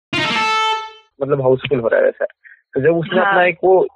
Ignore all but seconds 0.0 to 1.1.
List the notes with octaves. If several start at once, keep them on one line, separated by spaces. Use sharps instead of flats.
F4
D#4
A4
A#3
A4